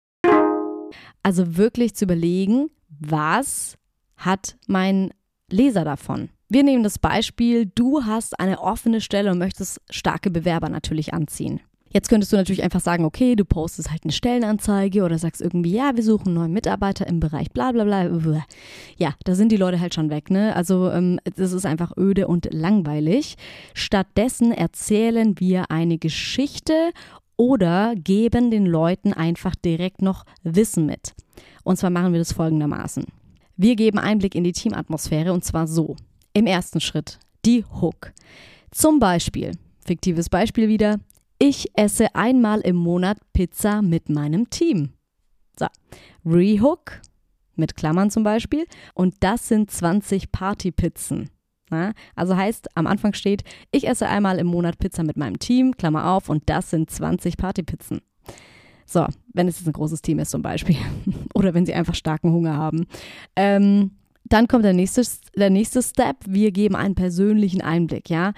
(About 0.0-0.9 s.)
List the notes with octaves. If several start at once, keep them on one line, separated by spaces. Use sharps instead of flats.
D#4 F4 G#4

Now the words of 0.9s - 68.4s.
Also wirklich zu überlegen, was hat mein Leser davon? Wir nehmen das Beispiel, du hast eine offene Stelle und möchtest starke Bewerber natürlich anziehen. Jetzt könntest du natürlich einfach sagen, okay, du postest halt eine Stellenanzeige oder sagst irgendwie, ja, wir suchen neue Mitarbeiter im Bereich bla bla bla. Ja, da sind die Leute halt schon weg, ne? Also ähm, das ist einfach öde und langweilig. Stattdessen erzählen wir eine Geschichte oder geben den Leuten einfach direkt noch Wissen mit. Und zwar machen wir das folgendermaßen. Wir geben Einblick in die Teamatmosphäre und zwar so. Im ersten Schritt die Hook. Zum Beispiel, fiktives Beispiel wieder, ich esse einmal im Monat Pizza mit meinem Team. So, Rehook mit Klammern zum Beispiel. Und das sind 20 Partypizzen. Ja, also heißt, am Anfang steht, ich esse einmal im Monat Pizza mit meinem Team, Klammer auf, und das sind 20 Partypizzen. So, wenn es jetzt ein großes Team ist zum Beispiel. Oder wenn sie einfach starken Hunger haben. Ähm, dann kommt der nächste, der nächste Step. Wir geben einen persönlichen Einblick, ja.